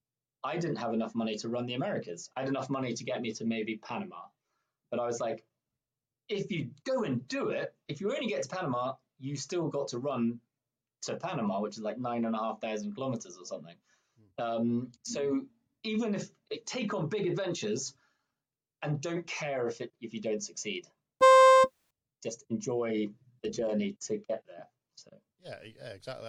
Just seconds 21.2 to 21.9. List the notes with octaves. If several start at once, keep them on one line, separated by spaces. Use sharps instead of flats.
C5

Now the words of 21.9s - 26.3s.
Just enjoy the journey to get there. So yeah, yeah, exactly.